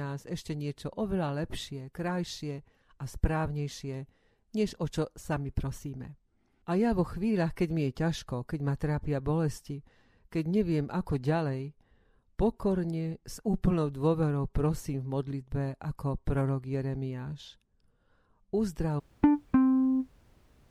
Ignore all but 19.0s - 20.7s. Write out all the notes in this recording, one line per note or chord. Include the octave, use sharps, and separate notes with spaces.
D4
C4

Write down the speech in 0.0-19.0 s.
nás ešte niečo oveľa lepšie, krajšie a správnejšie, než o čo sami prosíme. A ja vo chvíľach, keď mi je ťažko, keď ma trápia bolesti, keď neviem ako ďalej, pokorne s úplnou dôverou prosím v modlitbe ako prorok Jeremiáš. Uzdrav